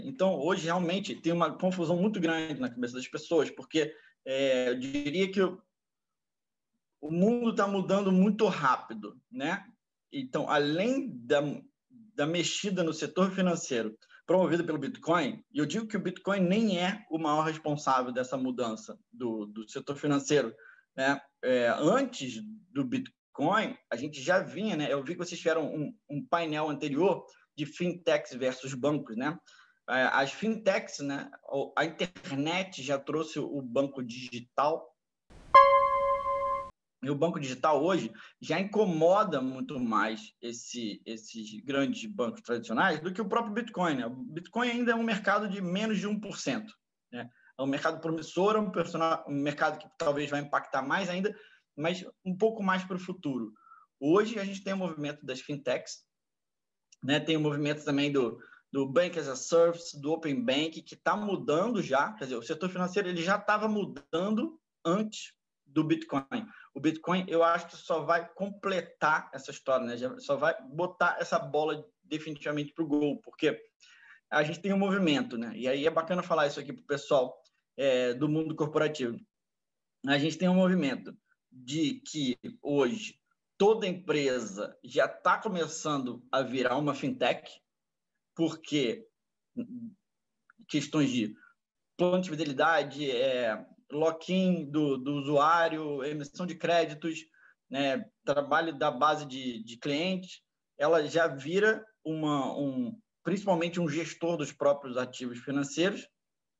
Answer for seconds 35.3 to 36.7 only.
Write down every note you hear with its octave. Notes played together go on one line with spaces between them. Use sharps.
C#5 C6